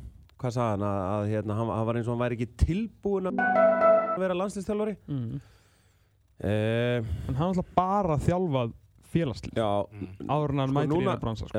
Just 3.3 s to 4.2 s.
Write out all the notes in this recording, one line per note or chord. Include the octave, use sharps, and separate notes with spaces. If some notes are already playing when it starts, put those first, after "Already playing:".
Already playing: G3 B3
F#5
E5
E5